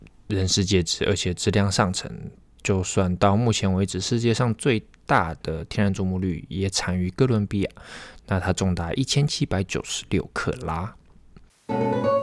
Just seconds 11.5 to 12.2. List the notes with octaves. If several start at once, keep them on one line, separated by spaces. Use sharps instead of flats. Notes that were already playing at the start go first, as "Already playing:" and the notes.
B2 G#3 C#4 A4
A4
B4
C#5